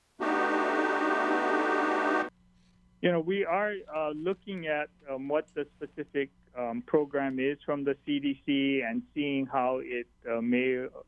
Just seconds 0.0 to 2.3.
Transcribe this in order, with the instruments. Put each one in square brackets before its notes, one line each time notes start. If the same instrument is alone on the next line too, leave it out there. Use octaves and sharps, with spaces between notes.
[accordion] A3 B3 D4 D#4 F#4 G4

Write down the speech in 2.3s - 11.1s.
You know, we are uh, looking at um, what the specific um, program is from the CDC and seeing how it uh, may